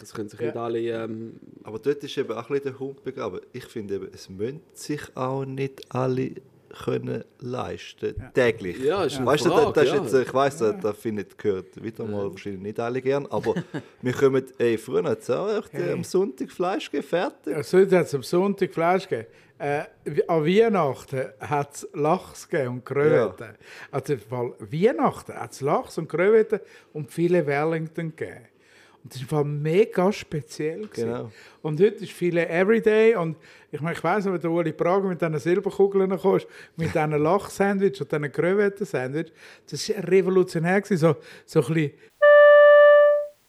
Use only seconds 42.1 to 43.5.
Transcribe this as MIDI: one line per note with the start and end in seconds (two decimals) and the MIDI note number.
42.22 43.24 74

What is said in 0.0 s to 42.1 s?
Es können sich Ja. nicht alle... Ähm, Aber dort ist eben auch ein bisschen der Hund begraben. Ich finde eben, es müssen sich auch nicht alle können leisten täglich. Ja, ist eine weißt du, Frage, das, das ist ja. jetzt, ich weiss, da, da findet gehört wieder mal wahrscheinlich nicht alle gern, aber wir kommen, ey, früher hat es auch echt äh, am Sonntag Fleisch gegeben, fertig. Ja, heute hat es am Sonntag Fleisch gegeben. Äh, an Weihnachten hat es Lachs gegeben und Kröten. Also im Fall Weihnachten hat es Lachs und Kröten und viele Wellington gegeben. Und das war mega speziell. gewesen. Genau. Und heute ist viele Everyday und ich meine, ich weiss noch, wenn der Uli Prager mit diesen Silberkugeln kommst, mit diesen Lachsandwich und diesen Kröten-Sandwich, das war revolutionär, gewesen, so, so ein bisschen